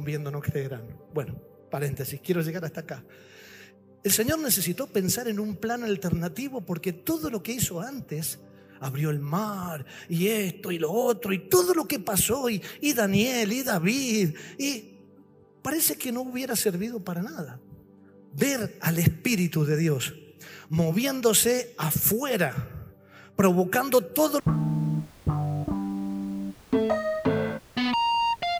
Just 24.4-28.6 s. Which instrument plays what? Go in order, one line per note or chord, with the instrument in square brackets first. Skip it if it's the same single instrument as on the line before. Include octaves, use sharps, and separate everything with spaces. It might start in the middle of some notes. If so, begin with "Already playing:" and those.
[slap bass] D#3 A3 D4
G2 D3
G3 D4
[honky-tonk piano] A3
D#5
G#1 A3
[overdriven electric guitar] B3
A#5
F5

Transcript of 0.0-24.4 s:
viendo no creerán. Bueno, paréntesis, quiero llegar hasta acá. El Señor necesitó pensar en un plan alternativo porque todo lo que hizo antes, abrió el mar y esto y lo otro y todo lo que pasó y, y Daniel y David y parece que no hubiera servido para nada. Ver al Espíritu de Dios moviéndose afuera, provocando todo